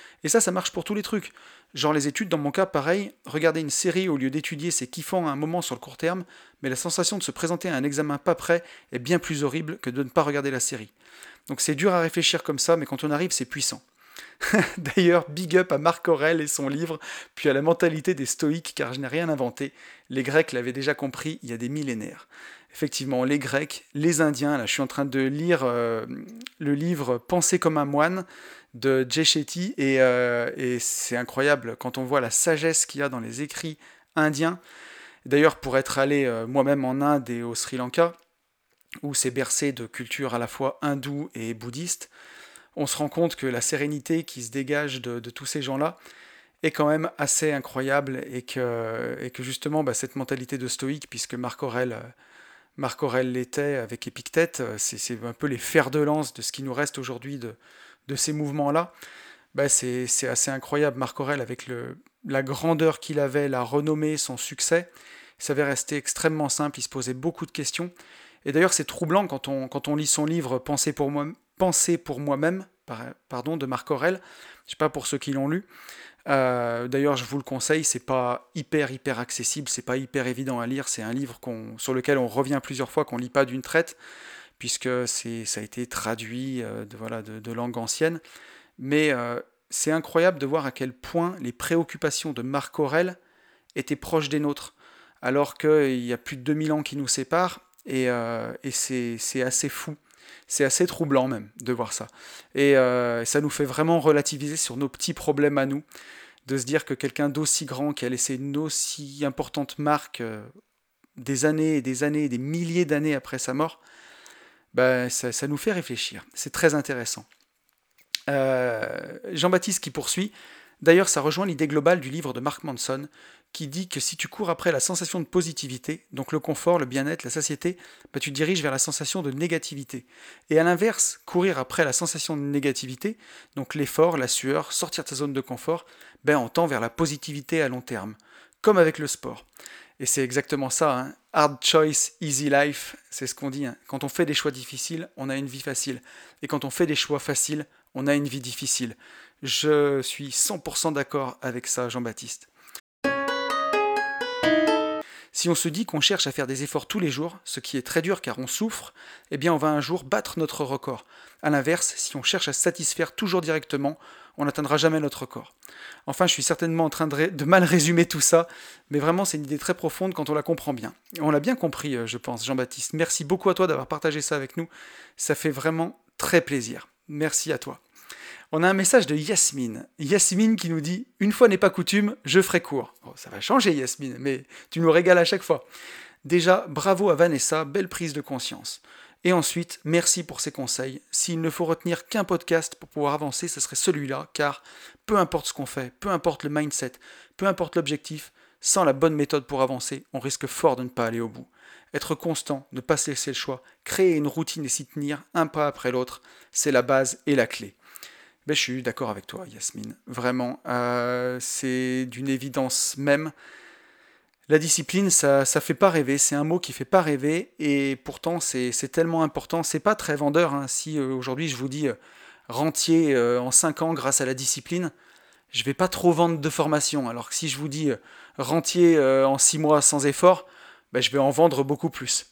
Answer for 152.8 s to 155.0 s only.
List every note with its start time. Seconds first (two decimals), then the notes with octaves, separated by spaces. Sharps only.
153.04 C#4 G#5
153.28 B4
153.50 D#5
153.73 G#4
153.96 G#5
154.21 B4
154.43 D#4 E4
154.67 A4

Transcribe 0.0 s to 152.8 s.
Et ça, ça marche pour tous les trucs. Genre les études, dans mon cas, pareil, regarder une série au lieu d'étudier, c'est kiffant à un moment sur le court terme, mais la sensation de se présenter à un examen pas prêt est bien plus horrible que de ne pas regarder la série. Donc c'est dur à réfléchir comme ça, mais quand on arrive, c'est puissant. D'ailleurs, big up à Marc Aurel et son livre, puis à la mentalité des stoïques, car je n'ai rien inventé. Les Grecs l'avaient déjà compris il y a des millénaires. Effectivement, les Grecs, les Indiens, là je suis en train de lire euh, le livre Penser comme un moine de Jay Shetty, et, euh, et c'est incroyable quand on voit la sagesse qu'il y a dans les écrits indiens. D'ailleurs, pour être allé euh, moi-même en Inde et au Sri Lanka, où c'est bercé de culture à la fois hindoue et bouddhiste, on se rend compte que la sérénité qui se dégage de, tous ces gens-là est quand même assez incroyable et que, justement bah, cette mentalité de stoïque, puisque Marc Aurel, Marc Aurel l'était avec Épictète, c'est un peu les fers de lance de ce qui nous reste aujourd'hui de, ces mouvements-là. Bah, c'est assez incroyable. Marc Aurel, avec la grandeur qu'il avait, la renommée, son succès, il savait rester extrêmement simple, il se posait beaucoup de questions. Et d'ailleurs, c'est troublant quand on, quand on lit son livre Penser pour moi, Penser pour moi-même, pardon, de Marc Aurel. Je sais pas pour ceux qui l'ont lu. Euh, d'ailleurs, je vous le conseille, c'est pas hyper hyper accessible, c'est pas hyper évident à lire. C'est un livre sur lequel on revient plusieurs fois, qu'on lit pas d'une traite, puisque ça a été traduit euh, de, voilà, de, langue ancienne. Mais euh, c'est incroyable de voir à quel point les préoccupations de Marc Aurel étaient proches des nôtres, alors qu'il y a plus de 2000 ans qui nous séparent, et, et c'est assez fou. C'est assez troublant même de voir ça. Et euh, ça nous fait vraiment relativiser sur nos petits problèmes à nous, de se dire que quelqu'un d'aussi grand qui a laissé une aussi importante marque euh, des années et des années, des milliers d'années après sa mort, ben, ça, nous fait réfléchir. C'est très intéressant. Euh, Jean-Baptiste qui poursuit. D'ailleurs, ça rejoint l'idée globale du livre de Mark Manson, qui dit que si tu cours après la sensation de positivité, donc le confort, le bien-être, la satiété, bah, tu diriges vers la sensation de négativité. Et à l'inverse, courir après la sensation de négativité, donc l'effort, la sueur, sortir de ta zone de confort, ben on tend vers la positivité à long terme, comme avec le sport. Et c'est exactement ça, hein. hard choice, easy life, c'est ce qu'on dit. Hein. Quand on fait des choix difficiles, on a une vie facile. Et quand on fait des choix faciles, on a une vie difficile. Je suis 100% d'accord avec ça, Jean-Baptiste.